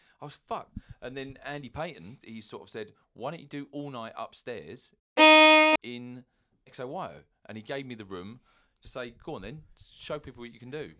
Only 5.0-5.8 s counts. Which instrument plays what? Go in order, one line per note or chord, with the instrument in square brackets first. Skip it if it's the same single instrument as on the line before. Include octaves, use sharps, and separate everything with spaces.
[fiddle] D#4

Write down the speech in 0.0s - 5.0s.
I was fucked. And then Andy Peyton, he sort of said, why don't you do all night upstairs